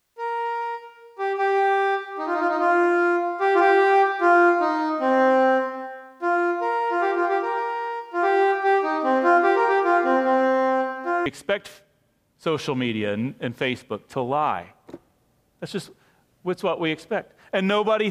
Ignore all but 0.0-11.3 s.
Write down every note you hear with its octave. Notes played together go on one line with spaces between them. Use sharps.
A#4
G4
G4
D#4
F4
D#4
F4
D#4
F4
G4
F4
G4
F4
D#4
C4
F4
A#4
F4
G4
F4
G4
A#4
F4
G4
G4
D#4
C4
F4
G4
A#4
G4
F4
C4
C4
F4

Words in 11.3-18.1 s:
expect social media and, and Facebook to lie. That's just what's what we expect. And nobody